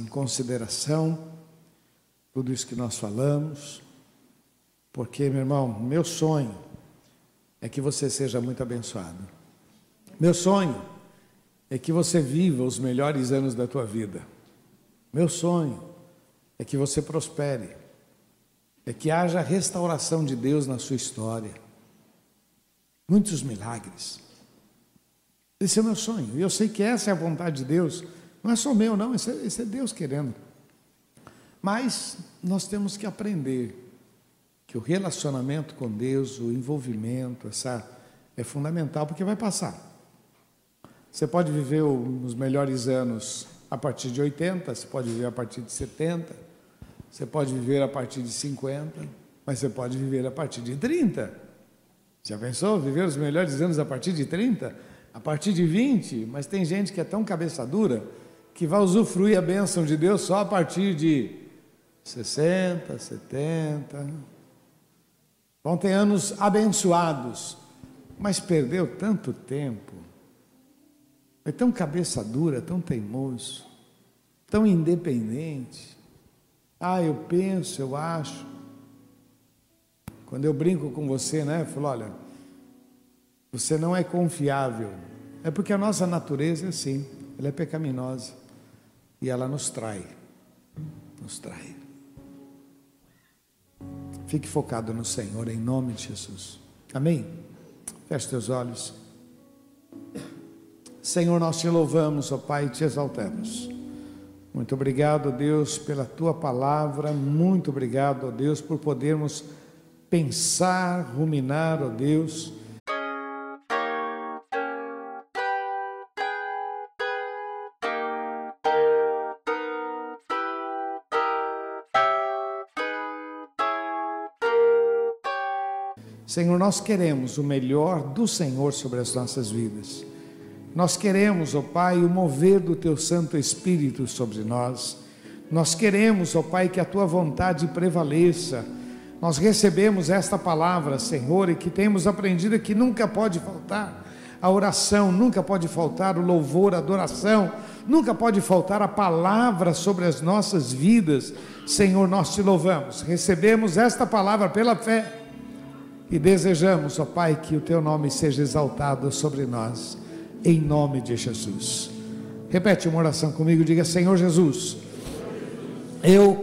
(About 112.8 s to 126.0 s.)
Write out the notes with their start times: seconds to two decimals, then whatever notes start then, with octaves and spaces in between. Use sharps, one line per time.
112.87 C#4 G#4 D#5
113.70 A#3 D#4 G4 C#5
114.52 A#3 C#4 G4
115.35 G4 B4 G5
116.17 G#4 B4 G5
117.00 G#4 B4 G5
117.82 A#3 D#4 G4
118.64 A#3 D#4 G4 A#4
119.47 B3 D#4 A#4
120.30 E4 G4 B4 G5
121.12 E4 G4 A#4 D#5
121.94 G4 C#5 E5 G5
122.77 D#4 G#4 B4
123.59 E4 G#4 C#5 G#5
124.42 A#3 C#4 G4 A#4
125.24 G4 C#5 G5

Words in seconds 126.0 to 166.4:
Senhor, nós queremos o melhor do Senhor sobre as nossas vidas. Nós queremos, ó Pai, o mover do Teu Santo Espírito sobre nós. Nós queremos, ó Pai, que a Tua vontade prevaleça. Nós recebemos esta palavra, Senhor, e que temos aprendido que nunca pode faltar a oração, nunca pode faltar o louvor, a adoração, nunca pode faltar a palavra sobre as nossas vidas. Senhor, nós te louvamos, recebemos esta palavra pela fé e desejamos, ó Pai, que o teu nome seja exaltado sobre nós, em nome de Jesus. Repete uma oração comigo, diga: Senhor Jesus, eu